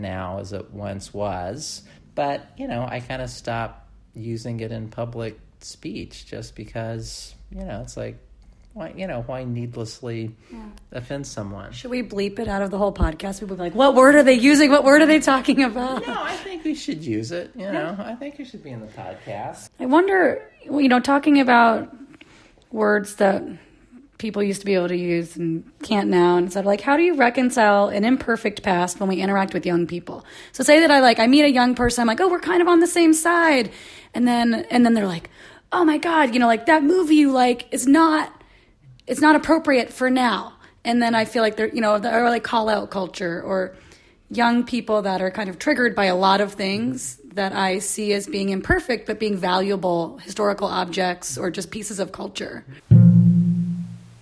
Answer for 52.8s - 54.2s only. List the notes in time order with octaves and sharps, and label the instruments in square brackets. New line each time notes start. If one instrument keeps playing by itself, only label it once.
[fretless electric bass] A#2 E3 F3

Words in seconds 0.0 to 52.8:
now as it once was. But you know, I kind of stopped using it in public speech just because you know it's like why you know why needlessly offend someone. Should we bleep it out of the whole podcast? People be like, "What word are they using? What word are they talking about?" No, I think we should use it. You know, I think it should be in the podcast. I wonder, you know, talking about words that people used to be able to use and can't now, and stuff like, how do you reconcile an imperfect past when we interact with young people? So say that I like I meet a young person, I'm like, oh, we're kind of on the same side, and then and then they're like, oh my god, you know, like that movie you like is not it's not appropriate for now. And then I feel like they're, you know, the or like call out culture or young people that are kind of triggered by a lot of things that I see as being imperfect, but being valuable historical objects or just pieces of culture